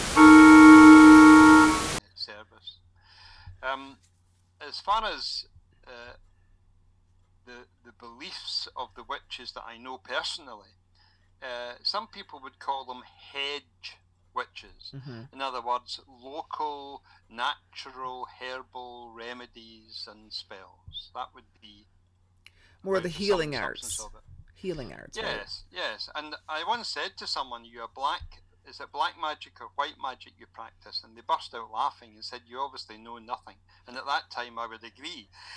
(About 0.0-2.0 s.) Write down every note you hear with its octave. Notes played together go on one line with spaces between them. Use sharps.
D#4 A4 A#4 C#6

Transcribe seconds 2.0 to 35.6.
service. Um, as far as uh, the the beliefs of the witches that I know personally, uh, some people would call them hedge witches. Mm-hmm. In other words, local, natural, herbal remedies and spells. That would be more the healing arts. Healing arts. Yes, right? yes. And I once said to someone, "You are black. Is it black magic or white magic you practice?" And they burst out laughing and said, "You obviously know nothing." And at that time, I would agree.